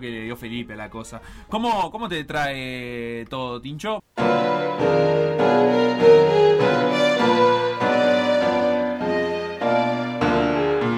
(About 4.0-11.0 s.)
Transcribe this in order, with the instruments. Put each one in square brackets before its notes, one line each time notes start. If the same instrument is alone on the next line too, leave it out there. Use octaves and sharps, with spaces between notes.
[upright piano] D3 F#3 A#3 D4 F4 [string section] B4
[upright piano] F2 D#3 G#3 D4 F4 [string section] A#4
[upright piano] B2 F#3 B3 D4 F4 [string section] G#4
[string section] A#4
[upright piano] F2 D#3 F#3 [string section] A#4
[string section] G#4
[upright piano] D3 F#3 B3 F4 [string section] B4
[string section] D5
[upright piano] A#2 F3 A#3 [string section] B4
[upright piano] G#2 F#3 B3 D4 [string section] D5
[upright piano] F#2 F3 B3 D4
[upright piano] F2 F3 G#3 [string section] D#5
[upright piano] B2 A#3 D4 F4 [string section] D5
[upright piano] D2 D3 F3 A#3 D4 [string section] A#4
[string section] G#4
[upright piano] A#2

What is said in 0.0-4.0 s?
que le dio Felipe a la cosa. ¿Cómo, cómo te trae todo, Tincho?